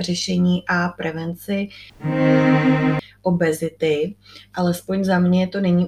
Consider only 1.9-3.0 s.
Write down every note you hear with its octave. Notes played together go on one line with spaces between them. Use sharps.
D#3 C4